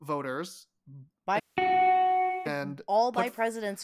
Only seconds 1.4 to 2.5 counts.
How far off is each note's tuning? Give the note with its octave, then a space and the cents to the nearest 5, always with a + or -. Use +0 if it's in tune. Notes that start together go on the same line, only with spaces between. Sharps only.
F#4 +0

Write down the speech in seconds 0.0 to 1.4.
voters. By